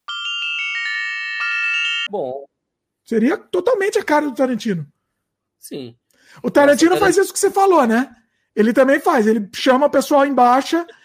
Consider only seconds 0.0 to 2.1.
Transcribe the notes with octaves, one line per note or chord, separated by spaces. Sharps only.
D6 F6 G7
F7
E7
C#7
A#6
A6
A#6
D6 F6 E7
E7
E7
F7
G7